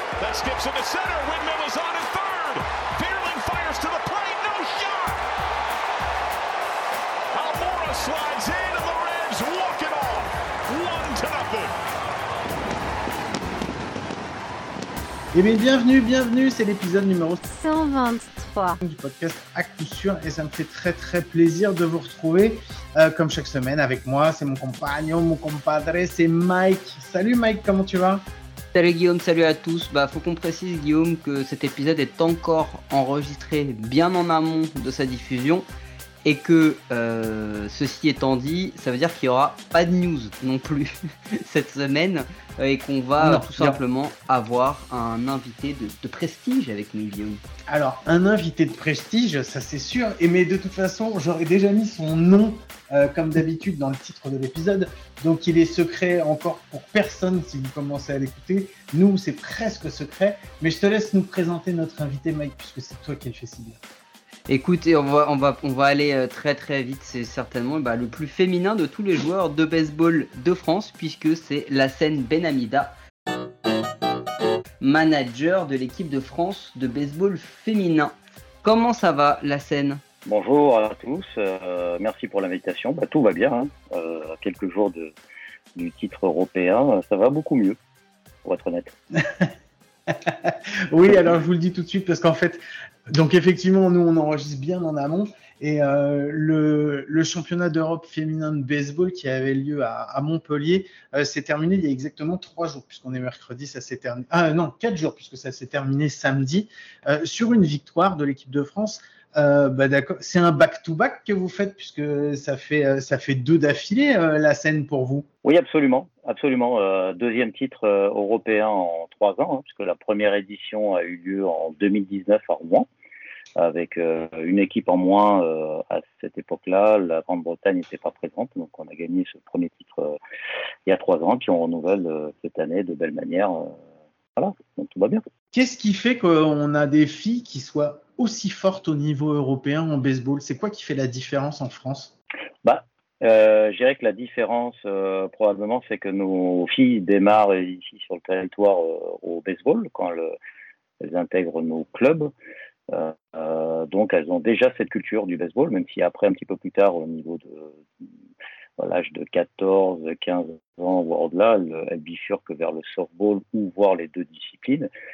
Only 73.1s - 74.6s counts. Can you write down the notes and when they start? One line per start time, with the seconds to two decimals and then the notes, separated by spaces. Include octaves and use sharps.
73.27 B1 F#5 A5
73.64 A2 F#3 A3 C4 E5 G5
73.83 D#5 F#5
74.02 B1 E5 G5
74.27 D#5 F#5
74.39 A2 F#3 A3 C4